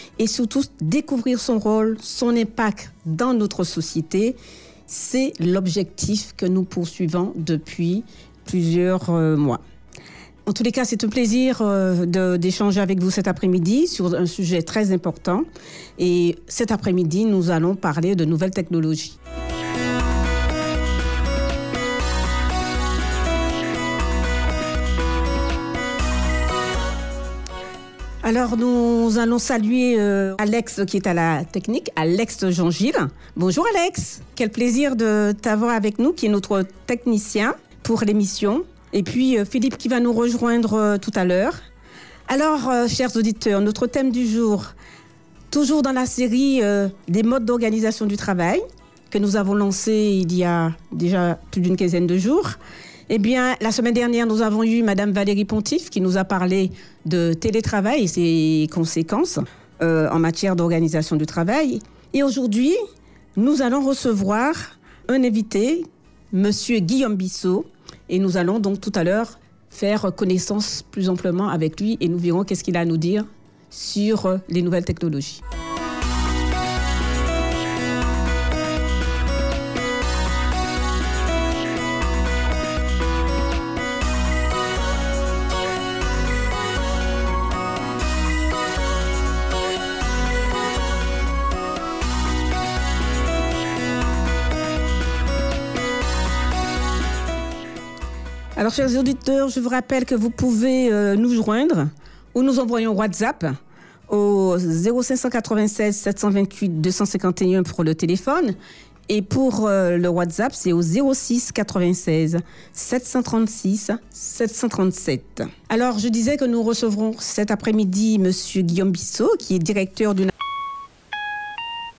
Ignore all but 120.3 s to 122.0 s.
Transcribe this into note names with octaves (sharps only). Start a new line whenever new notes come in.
C#6
G#5
A#5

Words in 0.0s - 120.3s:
et surtout découvrir son rôle, son impact dans notre société. C'est l'objectif que nous poursuivons depuis plusieurs euh, mois. En tous les cas, c'est un plaisir euh, d'échanger avec vous cet après-midi sur un sujet très important. Et cet après-midi, nous allons parler de nouvelles technologies. Alors, nous allons saluer euh, Alex qui est à la technique, Alex Jean-Gilles. Bonjour Alex, quel plaisir de t'avoir avec nous, qui est notre technicien pour l'émission. Et puis euh, Philippe qui va nous rejoindre euh, tout à l'heure. Alors, chers auditeurs, notre thème du jour, toujours dans la série des modes d'organisation du travail que nous avons lancé il y a déjà plus d'une quinzaine de jours. Eh bien, la semaine dernière, nous avons eu Madame Valérie Pontif qui nous a parlé de télétravail et ses conséquences euh, en matière d'organisation du travail. Et aujourd'hui, nous allons recevoir un invité, Monsieur Guillaume Bissot, et nous allons donc tout à l'heure faire connaissance plus amplement avec lui et nous verrons qu'est-ce qu'il a à nous dire sur les nouvelles technologies. Alors, chers auditeurs, je vous rappelle que vous pouvez euh, nous joindre ou nous envoyer WhatsApp au 0596 728 251 pour le téléphone. Et pour euh, le WhatsApp, c'est au 06 96 736 737. Alors, je disais que nous recevrons cet après-midi Monsieur Guillaume Bissot, qui est directeur d'une